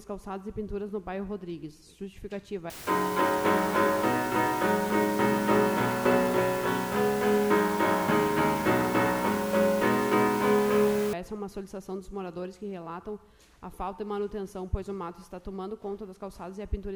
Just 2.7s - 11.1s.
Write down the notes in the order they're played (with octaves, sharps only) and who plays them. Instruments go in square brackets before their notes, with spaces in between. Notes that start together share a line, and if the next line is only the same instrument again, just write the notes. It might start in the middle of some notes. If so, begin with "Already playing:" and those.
[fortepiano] F#2 C#3 F#3 D#4
F#2 C#3 F#3 D#4
G#1 F#2 F#3 D#4
G#1 F#2 F#3 D#4
B2 B3 D#4
B2 B3 D#4
G#2 F#3 D#4
G#2 F#3 D#4
C#2 B2 F#3 D#4
C#2 B2 F#3 D#4
B1 B2 F#3 C#4
B1 B2 F#3 C#4
B2 F#3 C#4
B2 F#3 C#4
C#2 C#3 B3
C#2 C#3 B3
G#1 F#2 F#3 D#4
G#1 F#2 F#3 D#4
D#2 C#3 G#3 D#4
D#2 C#3 G#3 D#4
B1 B2 F#3 D#4
B1 B2 F#3 D#4
G#2 F#3 C#4
G#2 F#3 C#4
B2 G#3 B3 D#4
B2 G#3 B3 D#4
C#2 C#3 G#3 B3
C#2 C#3 G#3 B3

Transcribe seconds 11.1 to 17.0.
Essa é uma solicitação dos moradores que relatam a falta de manutenção, pois o mato está tomando conta das calçadas e a pintura